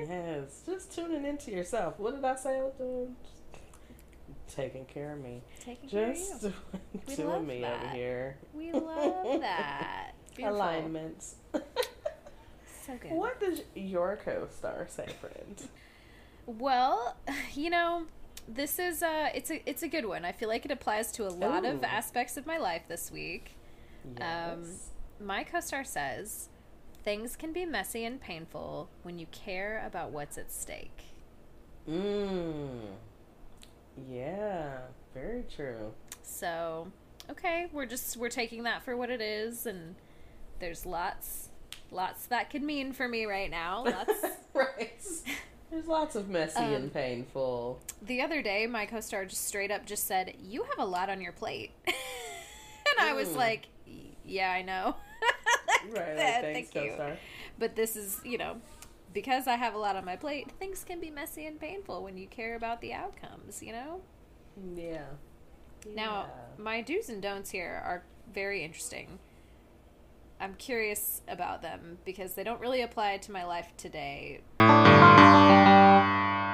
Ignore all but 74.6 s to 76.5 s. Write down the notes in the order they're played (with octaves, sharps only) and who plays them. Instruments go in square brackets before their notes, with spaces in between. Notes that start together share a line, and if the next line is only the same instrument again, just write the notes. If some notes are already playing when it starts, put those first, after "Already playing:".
Already playing: [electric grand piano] A2
[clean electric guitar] D4
[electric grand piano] G2 [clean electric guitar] D3
[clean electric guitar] F4
[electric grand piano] G2 [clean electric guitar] D4
[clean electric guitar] D4
G3
G3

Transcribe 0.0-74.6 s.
Yes, just tuning into yourself. What did I say I was doing? Just taking care of me. Taking care of Just you. doing, We doing love me over that. here. We love that. Beautiful. Alignments. So good. What does your co-star say, friend? Well, you know, this is uh it's a it's a good one. I feel like it applies to a lot of aspects of my life this week. Um, Yes. my co-star says things can be messy and painful when you care about what's at stake. Mmm. Yeah, very true. So, okay, we're just we're taking that for what it is and there's lots lots that could mean for me right now. Lots right. There's lots of messy Um, and painful. the other day my co-star just straight up just said, "You have a lot on your plate." and I was Mm. like, "Yeah, I know." Right. That- thanks, thank you. co-star. But this is, you know, because I have a lot on my plate, things can be messy and painful when you care about the outcomes, you know? Yeah. Now, my do's and don'ts here are very interesting. I'm curious about them because they don't really apply to my life today.